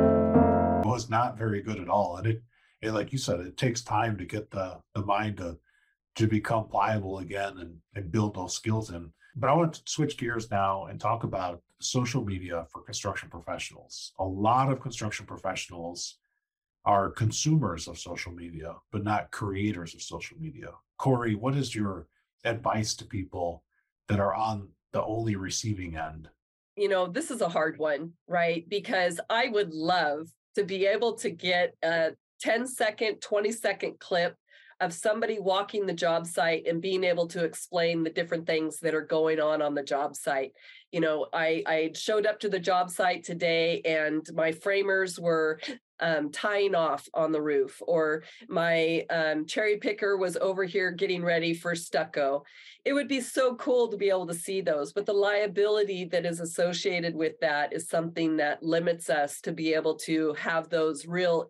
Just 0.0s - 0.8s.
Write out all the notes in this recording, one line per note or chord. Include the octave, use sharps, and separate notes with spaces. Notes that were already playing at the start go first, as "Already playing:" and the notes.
Already playing: F2 D#3 A3 C4
F2 A#3